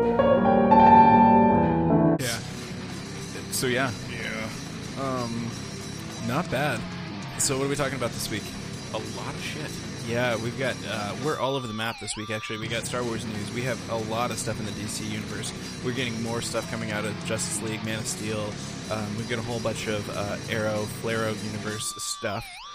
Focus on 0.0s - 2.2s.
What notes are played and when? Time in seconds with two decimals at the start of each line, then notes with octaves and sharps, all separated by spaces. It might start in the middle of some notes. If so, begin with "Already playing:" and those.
Already playing: A#1 A#4
0.19 C#5
0.32 A#2 G3
0.45 G5
0.71 A#1 A5
0.79 G5
0.86 A5
1.11 A#2 G3
1.50 E2
1.90 D3 A3 E4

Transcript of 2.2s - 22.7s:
Yeah. So yeah, Yeah. Um, not bad. So what are we talking about this week? a lot of shit. Yeah, we've got uh, we're all over the map this week. Actually, we got Star Wars news. We have a lot of stuff in the DC universe. We're getting more stuff coming out of Justice League, Man of Steel. Um, we've got a whole bunch of uh, Arrow, Flarrow universe stuff.